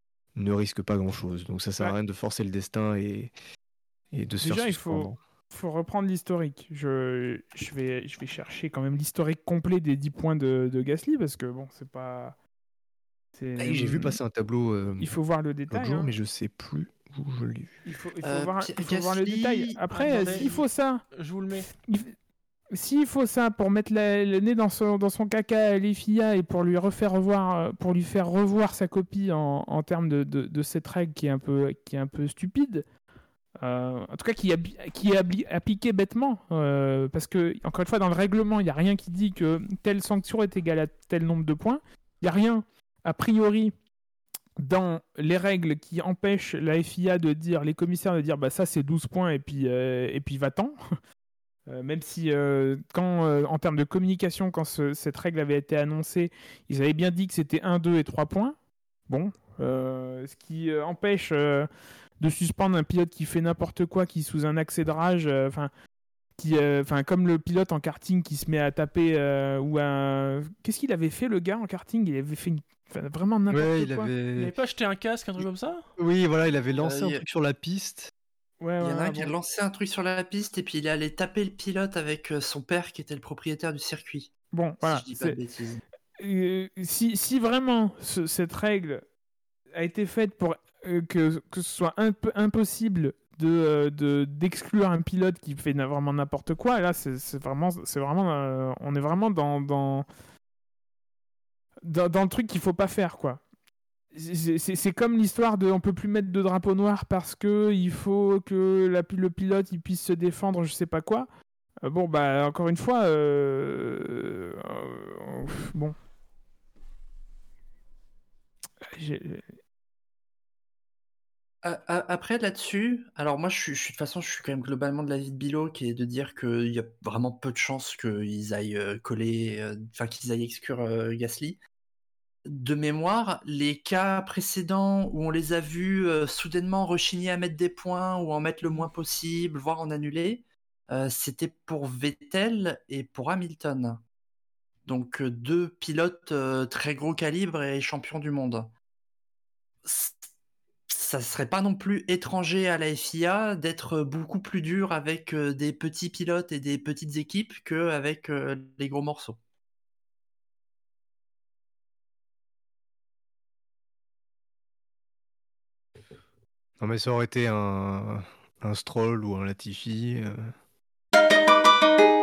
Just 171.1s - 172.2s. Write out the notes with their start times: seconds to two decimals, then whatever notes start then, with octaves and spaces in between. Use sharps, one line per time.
171.13 D#4 F5
171.30 D#4 D#5
171.47 B4 D6
171.64 B4 D6
171.82 D#4
171.98 G#4